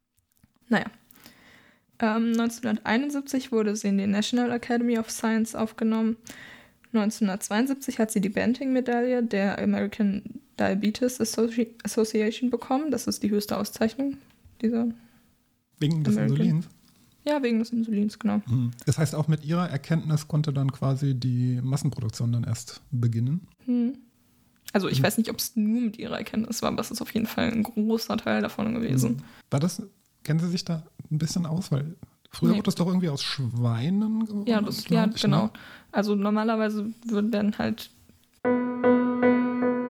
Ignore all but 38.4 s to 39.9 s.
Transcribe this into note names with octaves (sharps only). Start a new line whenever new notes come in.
B3
B3
B3
B3